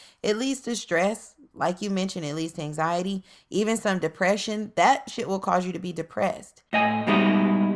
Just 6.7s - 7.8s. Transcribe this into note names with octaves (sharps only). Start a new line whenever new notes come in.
A2 D#5 G#5
G#2 B2 G3 G#3 D#4 E4